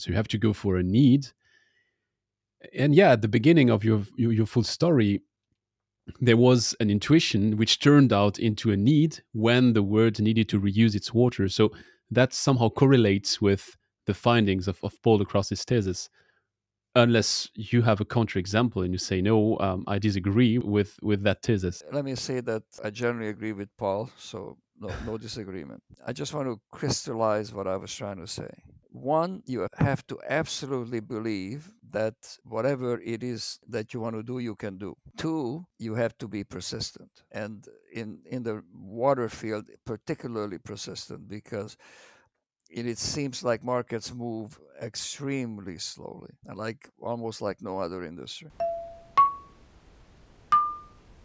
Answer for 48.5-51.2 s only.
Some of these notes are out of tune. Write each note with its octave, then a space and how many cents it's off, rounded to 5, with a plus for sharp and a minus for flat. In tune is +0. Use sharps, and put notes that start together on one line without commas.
E5 +40
C#6 +15
D6 +35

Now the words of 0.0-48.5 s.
So you have to go for a need and yeah, at the beginning of your, your, your full story, there was an intuition which turned out into a need when the world needed to reuse its water. So that somehow correlates with the findings of, of Paul across his thesis. Unless you have a counterexample and you say, no, um, I disagree with, with that thesis. Let me say that I generally agree with Paul, so no, no disagreement. I just want to crystallize what I was trying to say. One, you have to absolutely believe that whatever it is that you want to do, you can do. Two, you have to be persistent. And in, in the water field, particularly persistent because it, it seems like markets move extremely slowly, like almost like no other industry.